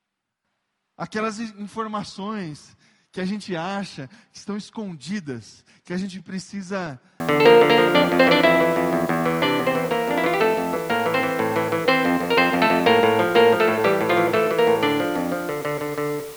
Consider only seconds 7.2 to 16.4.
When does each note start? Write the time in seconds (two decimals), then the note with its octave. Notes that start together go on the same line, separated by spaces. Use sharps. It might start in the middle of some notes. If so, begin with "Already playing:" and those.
Already playing: E2
7.29 D3
7.40 A4
7.45 F3 A#3 A#4
7.61 D3
7.70 A#3 A#4
7.78 F3
7.94 F2 D4 D5
8.12 F2
8.19 C4 C5
8.27 E3 D4 D5
8.43 F2 E4 E5
8.60 E3
8.76 F2
8.93 E2
9.09 E2
9.26 E3
9.42 C3 D4 D5
9.59 E2
9.67 C4 C5
9.75 E3
9.91 E3 A#3 A#4
10.08 F2 D4
10.18 E4
10.24 E3 F4
10.34 G4
10.40 F2 A3 A4
10.57 F2
10.73 E3
10.90 A2 A#3 A#4
11.06 E3
11.14 C4 C5
11.23 E3
11.39 A2
11.56 E3
11.72 E3
11.88 E3 C4 C5
12.05 F2
12.20 F2
12.30 A#4
12.37 F2 C4 C5
12.53 F2
12.62 A3 A4
12.70 F2
12.86 A2 A#3 A#4
13.03 A2
13.19 F3
13.35 A2 A#3 A#4
13.52 F3
13.60 A3 A4
13.68 A2
13.84 E3 G3 G4
14.01 A2
14.09 F3 F4
14.17 E3
14.33 E3 A3 A4
14.51 E3
14.59 A#3 A#4
14.67 A2
14.83 D3 D4 D5
15.00 F3
15.15 F2
15.32 F3
15.49 D3
15.65 D3
15.81 D3
15.98 D3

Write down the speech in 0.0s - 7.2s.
Aquelas informações que a gente acha que estão escondidas, que a gente precisa